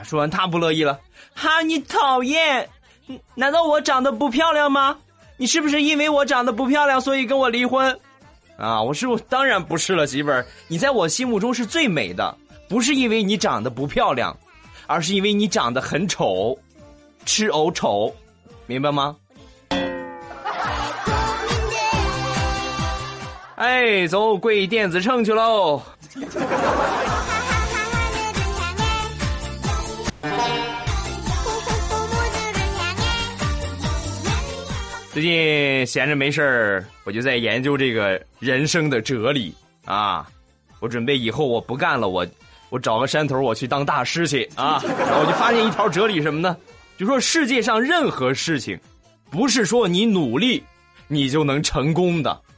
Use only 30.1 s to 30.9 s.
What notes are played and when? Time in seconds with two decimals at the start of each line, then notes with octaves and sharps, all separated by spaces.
30.23 D3
30.31 G3
30.38 A#3